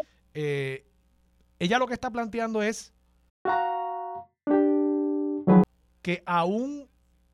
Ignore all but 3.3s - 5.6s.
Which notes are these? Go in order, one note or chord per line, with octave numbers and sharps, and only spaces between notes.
F#4 F5 A#5
D4 G4
D#3 F3 F#3 G#4 B4